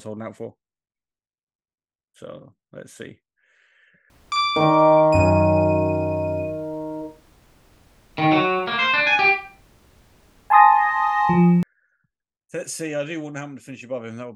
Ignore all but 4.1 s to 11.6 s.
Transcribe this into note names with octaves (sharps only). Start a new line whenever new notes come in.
D6
D#3
F#2 D#7
D#3
F#3
A#3
C5
D4
G#5
G4
G#5 A5 C6 D#6 A#6
F3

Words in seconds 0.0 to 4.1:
holding out for. So let's see.